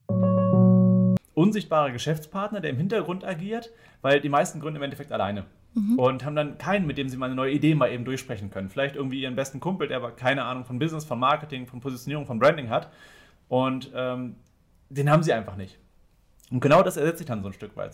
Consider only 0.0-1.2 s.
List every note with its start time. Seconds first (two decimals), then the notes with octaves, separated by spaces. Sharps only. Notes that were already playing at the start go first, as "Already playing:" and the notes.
0.09 A2 F#3 C#5
0.23 C#5
0.37 C#5
0.52 A#2 F#3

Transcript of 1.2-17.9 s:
unsichtbare Geschäftspartner, der im Hintergrund agiert, weil die meisten gründen im Endeffekt alleine mhm. und haben dann keinen, mit dem sie mal eine neue Idee mal eben durchsprechen können. Vielleicht irgendwie ihren besten Kumpel, der aber keine Ahnung von Business, von Marketing, von Positionierung, von Branding hat. Und ähm, den haben sie einfach nicht. Und genau das ersetze ich dann so ein Stück weit.